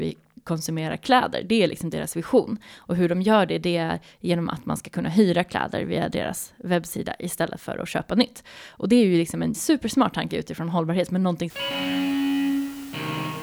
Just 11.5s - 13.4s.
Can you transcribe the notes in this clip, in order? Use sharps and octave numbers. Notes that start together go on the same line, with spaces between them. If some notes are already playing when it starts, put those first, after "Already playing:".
C#5 B5
C#4 F#5
C2 D#3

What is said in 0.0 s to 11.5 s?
vi konsumera kläder. Det är liksom deras vision. Och hur de gör det, det är genom att man ska kunna hyra kläder via deras webbsida istället för att köpa nytt. Och det är ju liksom en supersmart tanke utifrån hållbarhet, men någonting